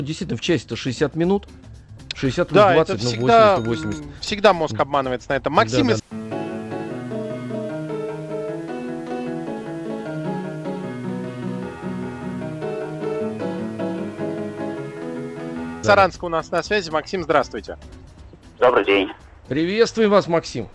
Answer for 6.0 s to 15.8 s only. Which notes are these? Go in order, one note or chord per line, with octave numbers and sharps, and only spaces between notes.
A2
E3 A3 C#4 F#4
A2
E3 A3 C#4 F#4
B2
A3 D#4
B2
A3 D#4
D#3
G#3 D#4 A4
D#3
G#3 D#4 A4
E3
B3 F#4
E3
B3 F#4
E3
A3 C#4
E3
A3 C#4
D#3
F#3 C#4 G#4
D#3
F#3 C#4 G#4
B2
F#3 B3
B2
F#3
B3
E2
B2 F#3
E2
B2 F#3
D#3
G#3 D#4 F#4 A4
D#3
G#3 D#4 F#4 A4
A2
F#3 C#4 E4 B4
A2
F#3 C#4 E4 B4
G#2
E3 G#3 C#4
G#2
E3 G#3 C#4
C#3
E3
B3
C#3
E3 B3
E2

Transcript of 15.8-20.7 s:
Саранска у нас на связи. Максим, здравствуйте. Добрый день. Приветствуем вас, Максим.